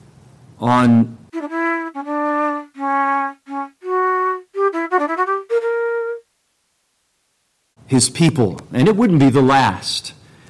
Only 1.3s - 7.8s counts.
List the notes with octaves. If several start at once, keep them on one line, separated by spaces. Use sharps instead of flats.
E4
D4
E4
C#4
D4
C#4
C#4
F#4
G4
E4
F#4
D4
E4
F#4
G4
A#4
A#4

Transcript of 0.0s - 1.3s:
on